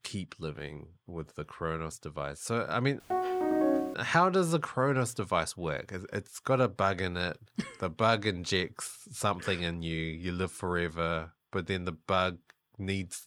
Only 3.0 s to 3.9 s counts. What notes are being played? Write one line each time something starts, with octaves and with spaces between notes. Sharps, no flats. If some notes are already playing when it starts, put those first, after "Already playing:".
F#4
D#4
D#4
C#4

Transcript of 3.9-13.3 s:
how does the Cronos device work? It's- It's got a bug in it. The bug injects something in you. You live forever, but then the bug needs